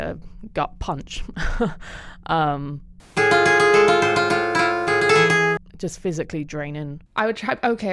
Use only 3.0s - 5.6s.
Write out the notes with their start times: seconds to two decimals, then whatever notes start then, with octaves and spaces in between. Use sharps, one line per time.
3.17 A2 G#4
3.31 F4
3.45 A2 G#4
3.60 G#4
3.73 G#3 A4
3.88 F4
4.02 A2 C5
4.16 F4
4.30 A2 F4
4.55 A2 E4 F4
4.87 A2 G#4
5.01 G#4
5.09 A4
5.15 E3 G#4
5.30 G#4